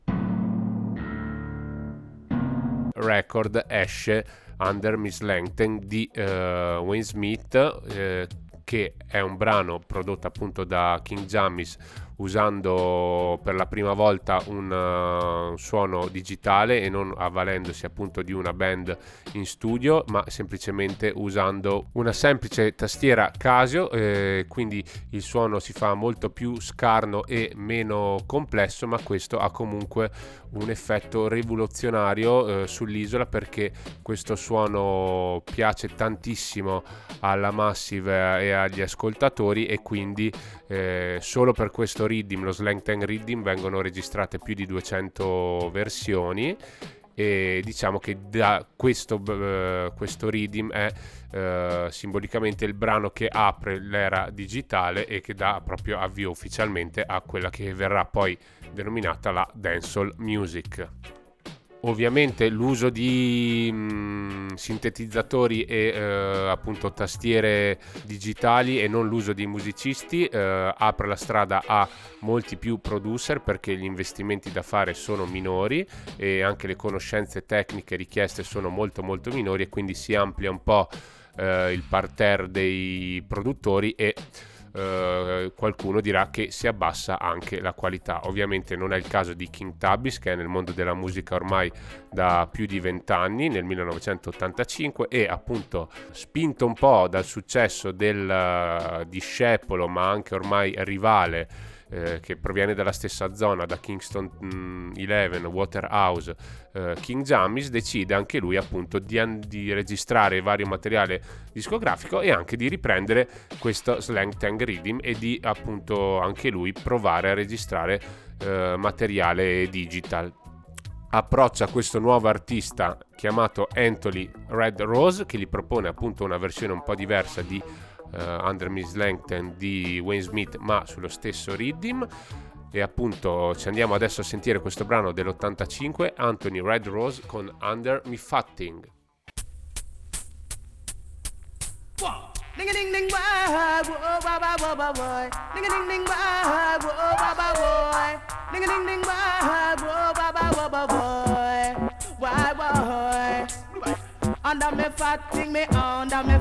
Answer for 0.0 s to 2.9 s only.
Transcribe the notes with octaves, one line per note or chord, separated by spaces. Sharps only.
C2 A2 F#3 A3
D2 A2
G1 C3 A#3 B3